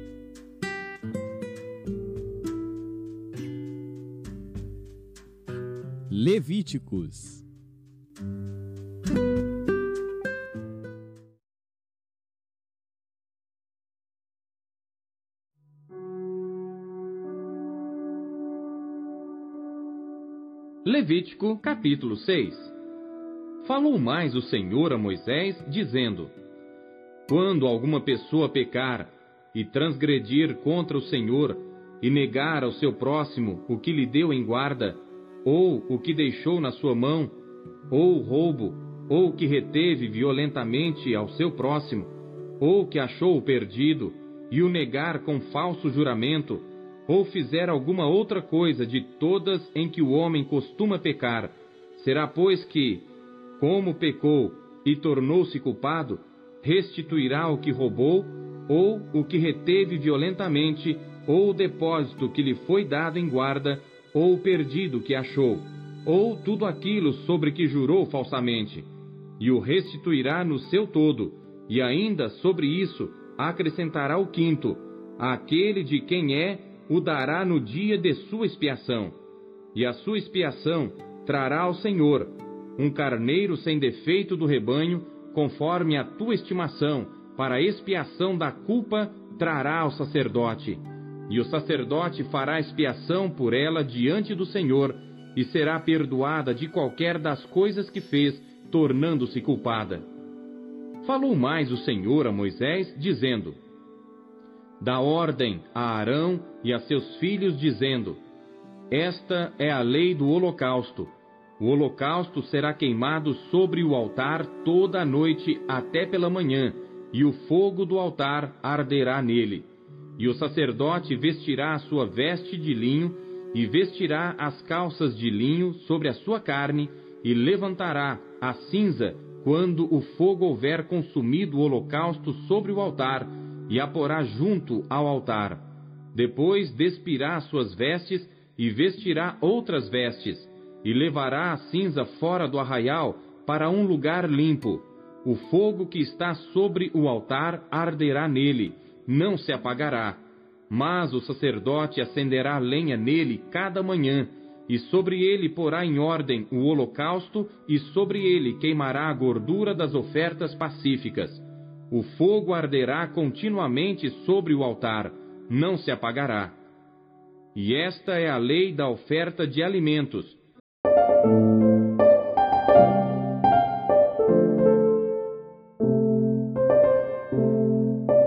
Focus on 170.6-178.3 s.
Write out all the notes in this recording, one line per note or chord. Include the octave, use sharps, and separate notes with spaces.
D5
F5
D5
A2 A3 A4
C5
D5
G5
G5
D5
C3 G3 F5
G5
F5
D5
A4
D3 F3 A3 C5
C5
A4
C3 A3
C5
D5
C5
C3 A3
D5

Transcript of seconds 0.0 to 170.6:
Levíticos. Levítico capítulo 6 Falou mais o Senhor a Moisés, dizendo: Quando alguma pessoa pecar e transgredir contra o Senhor e negar ao seu próximo o que lhe deu em guarda, ou o que deixou na sua mão, ou roubo, ou que reteve violentamente ao seu próximo, ou que achou perdido, e o negar com falso juramento, ou fizer alguma outra coisa de todas em que o homem costuma pecar, será, pois, que, como pecou e tornou-se culpado, restituirá o que roubou, ou o que reteve violentamente, ou o depósito que lhe foi dado em guarda, ou o perdido que achou, ou tudo aquilo sobre que jurou falsamente, e o restituirá no seu todo, e ainda sobre isso acrescentará o quinto, aquele de quem é, o dará no dia de sua expiação. E a sua expiação trará ao Senhor um carneiro sem defeito do rebanho, conforme a tua estimação, para expiação da culpa trará ao sacerdote e o sacerdote fará expiação por ela diante do Senhor, e será perdoada de qualquer das coisas que fez, tornando-se culpada. Falou mais o Senhor a Moisés, dizendo: Dá ordem a Arão e a seus filhos, dizendo: Esta é a lei do holocausto. O holocausto será queimado sobre o altar toda a noite até pela manhã, e o fogo do altar arderá nele. E o sacerdote vestirá a sua veste de linho, e vestirá as calças de linho sobre a sua carne, e levantará a cinza quando o fogo houver consumido o holocausto sobre o altar, e a porá junto ao altar. Depois despirá as suas vestes, e vestirá outras vestes, e levará a cinza fora do arraial para um lugar limpo. O fogo que está sobre o altar arderá nele, não se apagará. Mas o sacerdote acenderá lenha nele cada manhã, e sobre ele porá em ordem o holocausto, e sobre ele queimará a gordura das ofertas pacíficas. O fogo arderá continuamente sobre o altar, não se apagará. E esta é a lei da oferta de alimentos.